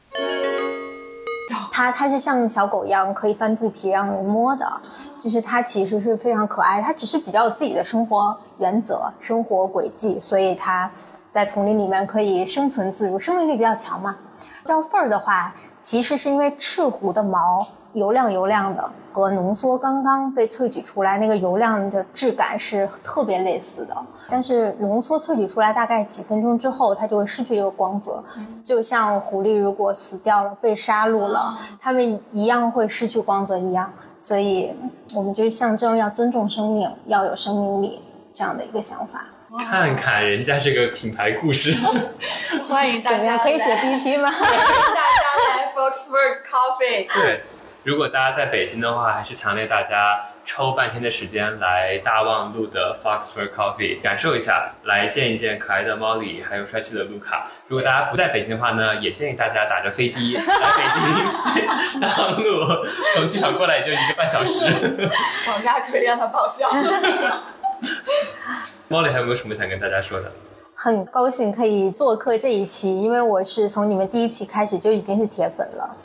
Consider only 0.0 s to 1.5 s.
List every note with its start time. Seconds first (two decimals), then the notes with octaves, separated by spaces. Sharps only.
0.15 C#4 F#4 A#4 C#5 E5
0.29 D#5
0.44 G#4
0.58 A#4
1.27 A#4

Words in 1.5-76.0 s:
它，它是像小狗一样可以翻肚皮让人摸的，就是它其实是非常可爱。它只是比较有自己的生活原则、生活轨迹，所以它在丛林里面可以生存自如，生命力比较强嘛。叫凤儿的话，其实是因为赤狐的毛油亮油亮的，和浓缩刚刚被萃取出来那个油亮的质感是特别类似的。但是浓缩萃取出来大概几分钟之后，它就会失去这个光泽，就像狐狸如果死掉了、被杀戮了，它们一样会失去光泽一样。所以我们就是象征要尊重生命，要有生命力这样的一个想法。看看人家这个品牌故事，欢迎大？家可以写来 PPT 吗？欢迎大家来 Foxford Coffee。对，如果大家在北京的话，还是强烈大家抽半天的时间来大望路的 Foxford Coffee 感受一下，来见一见可爱的 Molly，还有帅气的卢卡。如果大家不在北京的话呢，也建议大家打着飞的 来北京大望路，从机场过来也就一个半小时。绑架可以让他报销。Molly 还有没有什么想跟大家说的？很高兴可以做客这一期，因为我是从你们第一期开始就已经是铁粉了。